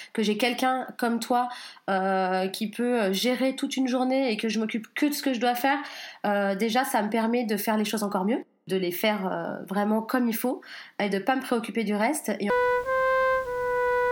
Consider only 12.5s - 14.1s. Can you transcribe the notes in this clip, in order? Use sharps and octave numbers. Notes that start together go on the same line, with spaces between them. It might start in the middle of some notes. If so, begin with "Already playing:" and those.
Already playing: B4
C5
B4